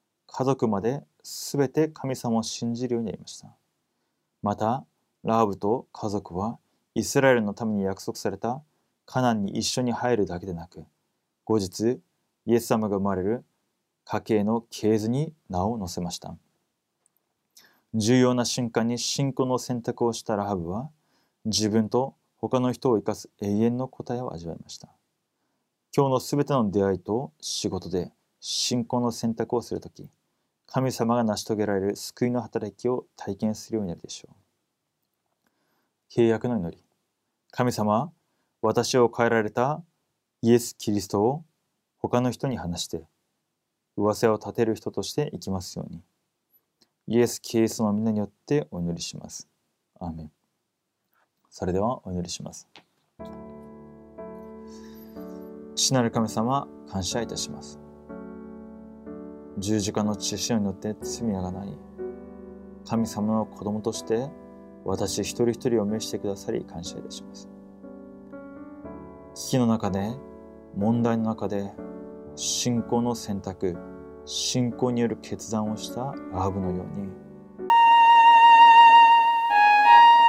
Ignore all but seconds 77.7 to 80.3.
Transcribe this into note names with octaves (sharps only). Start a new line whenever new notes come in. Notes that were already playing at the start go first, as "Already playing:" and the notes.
Already playing: A#5
G#5
A#5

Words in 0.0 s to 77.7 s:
家族まで全て神様を信じるようになりました。また、ラハブと家族はイスラエルのために約束されたカナンに一緒に入るだけでなく、後日、イエス様が生まれる家系の系図に名を載せました。重要な瞬間に信仰の選択をしたラハブは、自分と他の人を生かす永遠の答えを味わいました。今日のすべての出会いと仕事で信仰の選択をするとき、神様が成し遂げられる救いの働きを体験するようになるでしょう。契約の祈り。神様、私を変えられたイエス・キリストを他の人に話して、噂を立てる人として生きますように。イエス・キリストの皆によってお祈りします。アーメン。それではお祈りします。父なる神様、感謝いたします。十字架の血潮によって罪がない。神様の子供として私一人一人を召してくださり感謝いたします。危機の中で、問題の中で、信仰の選択、信仰による決断をしたラハブのように、